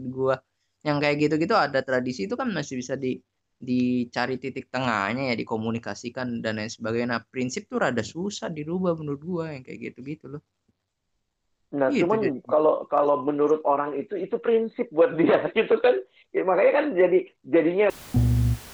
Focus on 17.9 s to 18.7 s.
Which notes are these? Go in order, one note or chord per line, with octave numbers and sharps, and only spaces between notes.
C2 A#2 B3